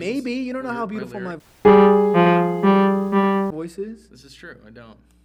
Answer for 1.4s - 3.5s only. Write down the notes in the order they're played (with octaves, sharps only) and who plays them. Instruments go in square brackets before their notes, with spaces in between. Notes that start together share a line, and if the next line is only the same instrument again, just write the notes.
[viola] G3 [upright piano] G#4
[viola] F3
G3
G3